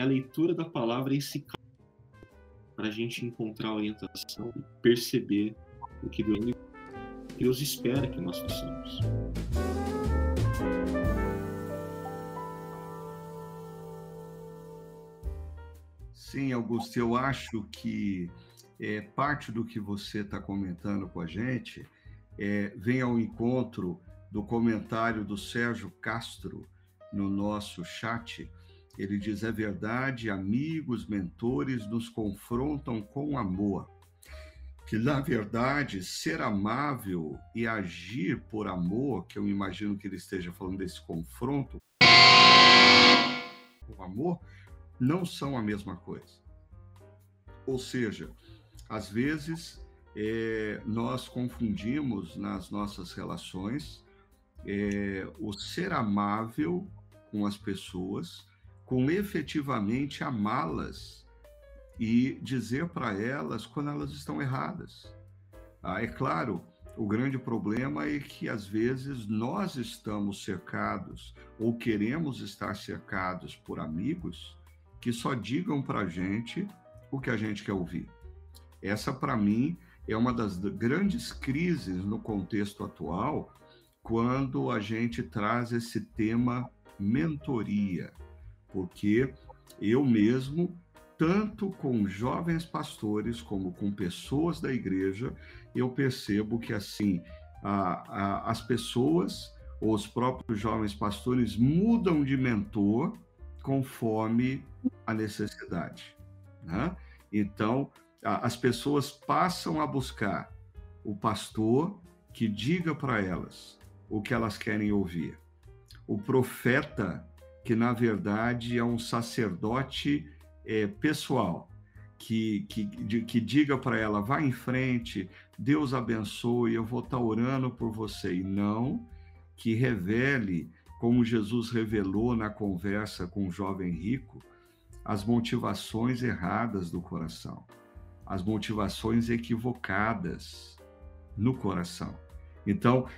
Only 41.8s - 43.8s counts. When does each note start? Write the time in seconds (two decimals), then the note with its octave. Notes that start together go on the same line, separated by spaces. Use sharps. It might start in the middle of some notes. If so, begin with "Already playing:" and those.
42.01 B3 F4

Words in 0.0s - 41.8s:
leitura da palavra é esse para a gente encontrar orientação e perceber o que Deus, Deus espera que nós façamos. Sim, Augusto, eu acho que é, parte do que você está comentando com a gente é, vem ao encontro do comentário do Sérgio Castro no nosso chat. Ele diz: é verdade, amigos, mentores nos confrontam com amor. Que, na verdade, ser amável e agir por amor, que eu imagino que ele esteja falando desse confronto